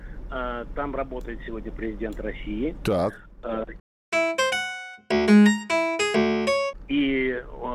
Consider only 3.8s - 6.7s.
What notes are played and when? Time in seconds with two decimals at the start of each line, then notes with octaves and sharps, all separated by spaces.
4.13 E4
4.38 C5
4.52 F#5
5.11 D2
5.28 G#3
5.46 A#5
5.70 E4
5.99 G#4
6.14 D2
6.47 C#5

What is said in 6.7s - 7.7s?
И